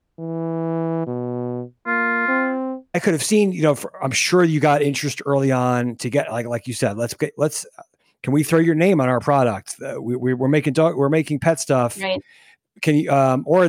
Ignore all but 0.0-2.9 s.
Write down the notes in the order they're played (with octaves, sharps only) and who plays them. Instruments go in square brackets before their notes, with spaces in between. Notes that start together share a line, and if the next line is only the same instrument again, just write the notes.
[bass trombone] E3
B2
[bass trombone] A#3 [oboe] F4
[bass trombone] C4